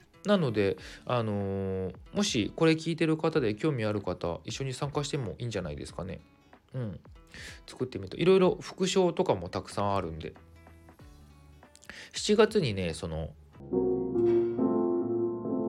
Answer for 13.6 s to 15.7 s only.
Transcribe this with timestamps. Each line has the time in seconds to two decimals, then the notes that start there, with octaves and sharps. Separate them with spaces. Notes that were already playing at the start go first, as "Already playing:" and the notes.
Already playing: C#2
13.71 C3 F#3 A#3
14.15 A#2
14.57 A3 C4
15.01 A#2
15.45 A3 C4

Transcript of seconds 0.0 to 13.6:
なので、あのー、もしこれ聞いてる方で興味ある方一緒に参加してもいいんじゃないですかね。うん。作ってみるといろいろ副賞とかもたくさんあるんで。7月にねその